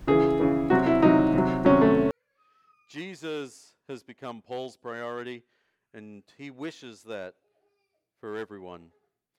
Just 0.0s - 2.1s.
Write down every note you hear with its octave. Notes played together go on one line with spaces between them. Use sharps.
C#3 E3 G#4
C#3 E3
C3 F#3 F#4
E4
C3 F#3 D#4
C3 F#3
C3 F#3 C#4
A3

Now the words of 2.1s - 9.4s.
Jesus has become Paul's priority, and he wishes that for everyone.